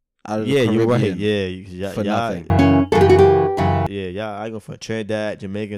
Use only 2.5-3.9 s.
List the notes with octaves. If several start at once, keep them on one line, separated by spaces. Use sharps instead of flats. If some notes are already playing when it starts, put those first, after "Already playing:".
Already playing: F#2 C#3 E3
C#4
F#2 C#3 E3 A4
G4
F#4
G4
F#2 C#3 E3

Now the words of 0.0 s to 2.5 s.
Out of the Yeah, you're right. Yeah, you- y'all, For y'all, nothing.